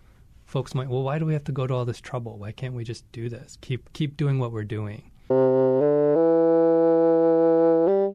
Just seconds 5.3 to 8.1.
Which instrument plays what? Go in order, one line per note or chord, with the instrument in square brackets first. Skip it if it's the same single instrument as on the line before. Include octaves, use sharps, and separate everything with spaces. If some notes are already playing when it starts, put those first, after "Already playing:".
Already playing: [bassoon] C3
D3
E3
G3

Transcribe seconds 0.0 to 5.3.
Folks might, well, why do we have to go to all this trouble? Why can't we just do this? Keep keep doing what we're doing.